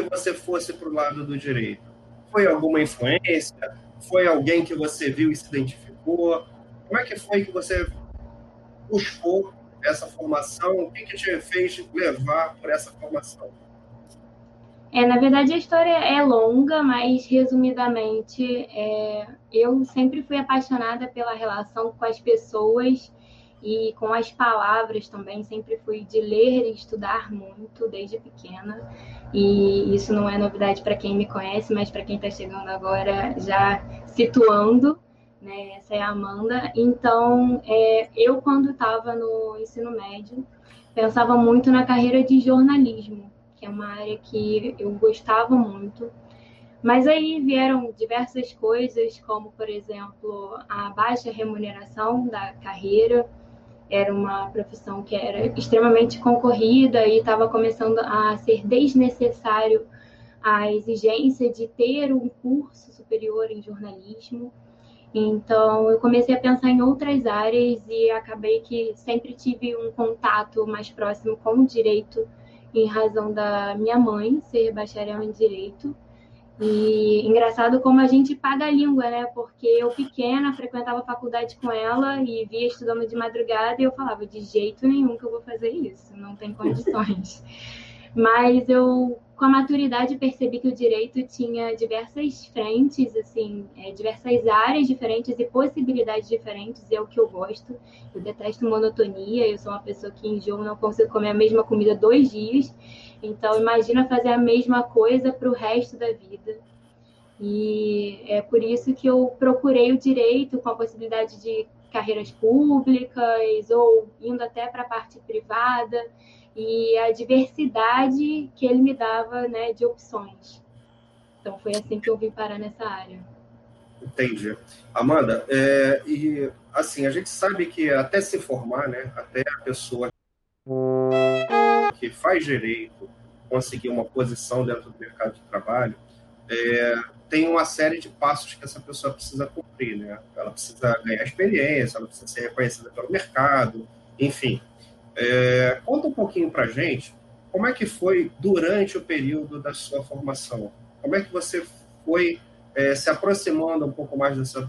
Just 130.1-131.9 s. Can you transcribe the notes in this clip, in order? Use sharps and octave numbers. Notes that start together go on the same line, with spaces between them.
C3
E5
A#3 G#4